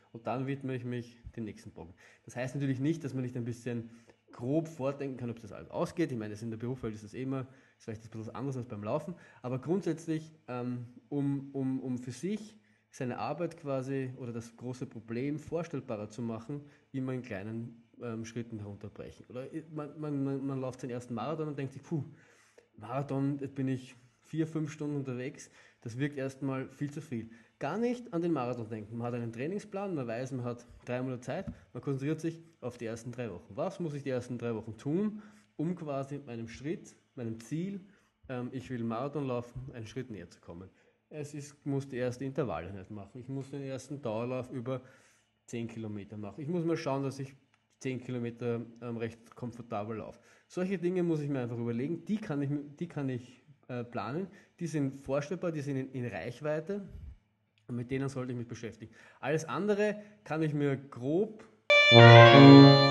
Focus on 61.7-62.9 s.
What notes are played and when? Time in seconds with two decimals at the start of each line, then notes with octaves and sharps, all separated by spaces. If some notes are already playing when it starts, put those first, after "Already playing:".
Already playing: D5
61.92 A#2
62.00 A#4
62.08 B4
62.16 C5
62.25 C#5
62.33 C#3 D5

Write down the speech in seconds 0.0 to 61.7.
Und dann widme ich mich den nächsten Bogen. Das heißt natürlich nicht, dass man nicht ein bisschen grob vordenken kann, ob das alles ausgeht. Ich meine, in der Berufswelt ist das eh immer, ist vielleicht bisschen anderes als beim Laufen. Aber grundsätzlich, ähm, um, um, um für sich seine Arbeit quasi oder das große Problem vorstellbarer zu machen, immer in kleinen ähm, Schritten herunterbrechen. Oder man, man, man, man läuft seinen ersten Marathon und denkt sich, puh, Marathon, jetzt bin ich vier, fünf Stunden unterwegs, das wirkt erstmal viel zu viel. Gar nicht an den Marathon denken. Man hat einen Trainingsplan, man weiß, man hat drei Monate Zeit, man konzentriert sich auf die ersten drei Wochen. Was muss ich die ersten drei Wochen tun, um quasi meinem Schritt, meinem Ziel, ähm, ich will Marathon laufen, einen Schritt näher zu kommen? Es ist, muss die erste Intervalle nicht machen. Ich muss den ersten Dauerlauf über 10 Kilometer machen. Ich muss mal schauen, dass ich 10 Kilometer ähm, recht komfortabel laufe. Solche Dinge muss ich mir einfach überlegen, die kann ich, die kann ich äh, planen, die sind vorstellbar, die sind in, in Reichweite und mit denen sollte ich mich beschäftigen. Alles andere kann ich mir grob,